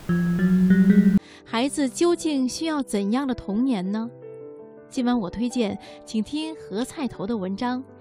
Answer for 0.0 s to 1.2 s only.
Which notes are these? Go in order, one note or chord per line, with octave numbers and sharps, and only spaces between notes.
F3
F#3
G3
G#3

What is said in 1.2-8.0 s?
孩子究竟需要怎样的童年呢？今晚我推荐，请听何菜头的文章